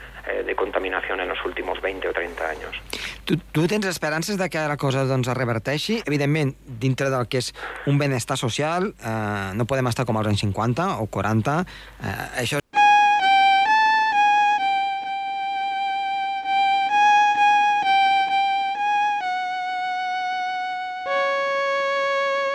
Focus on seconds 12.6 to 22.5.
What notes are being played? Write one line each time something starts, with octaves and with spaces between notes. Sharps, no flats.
G#5
G5
A5
G#5
G5
G5
G5
G#5
G#5
G5
G5
G#5
F#5
C#5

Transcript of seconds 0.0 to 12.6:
eh, de contaminació en els últims 20 o 30 anys. Tu, tu tens esperances de que la cosa doncs, es reverteixi? Evidentment, dintre del que és un benestar social, eh, no podem estar com als anys 50 o 40, eh, això